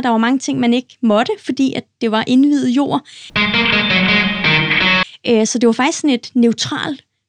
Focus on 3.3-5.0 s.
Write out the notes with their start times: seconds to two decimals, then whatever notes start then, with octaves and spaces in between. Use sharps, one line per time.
3.36 G#3
3.54 A#3
3.73 G#3
3.91 F#3
4.09 G#3
4.45 D#3
4.81 F#3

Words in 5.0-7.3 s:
Øh, så det var faktisk sådan et neutralt